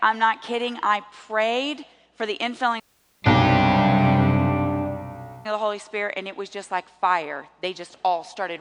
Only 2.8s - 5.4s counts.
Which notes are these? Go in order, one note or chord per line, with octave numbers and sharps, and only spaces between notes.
B1 F#2 C3 G3 D4 G4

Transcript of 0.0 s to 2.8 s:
I'm not kidding. I prayed for the infilling